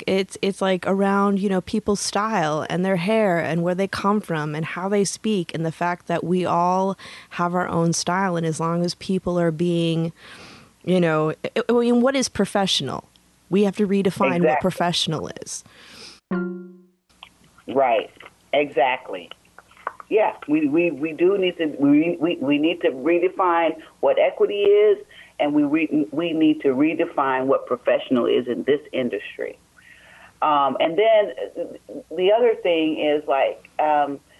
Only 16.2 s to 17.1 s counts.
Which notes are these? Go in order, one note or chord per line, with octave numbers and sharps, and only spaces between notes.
F#3 F4 F#4 F6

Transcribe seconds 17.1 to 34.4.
Right. Exactly. Yeah, we, we, we do need to we, we, we need to redefine what equity is and we re- we need to redefine what professional is in this industry. Um, and then the other thing is like, um,